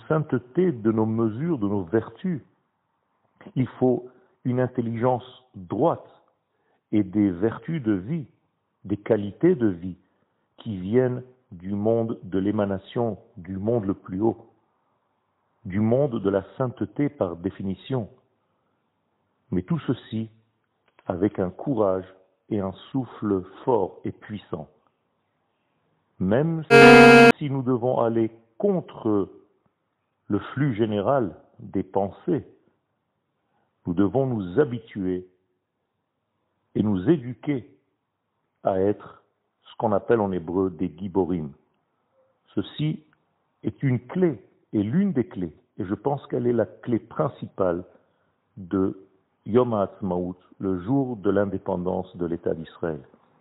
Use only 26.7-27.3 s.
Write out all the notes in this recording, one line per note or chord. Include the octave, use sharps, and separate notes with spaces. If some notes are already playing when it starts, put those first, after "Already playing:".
Already playing: C#3 A#3
B3